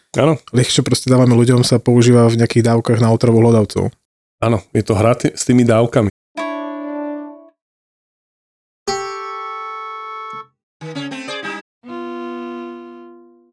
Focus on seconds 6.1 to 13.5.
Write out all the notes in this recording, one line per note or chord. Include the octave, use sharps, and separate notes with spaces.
D4 E4 C#5
G4 A4 C#6
D#3
C#3 C#4
A3 C4
G#4 C5 D5
G3 D#4 E4
B3 F4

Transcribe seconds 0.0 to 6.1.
ano. liek, čo proste dávame ľuďom, sa používa v nejakých dávkach na otravu hlodavcov. Áno, je to hra t- s tými dávkami.